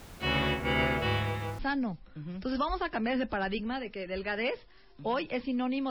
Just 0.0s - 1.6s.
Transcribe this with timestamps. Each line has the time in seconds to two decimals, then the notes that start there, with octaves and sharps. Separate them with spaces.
0.21 D2 C#3 E3 F#4
0.62 D2 C3 E3
1.02 G#2 E3 F#4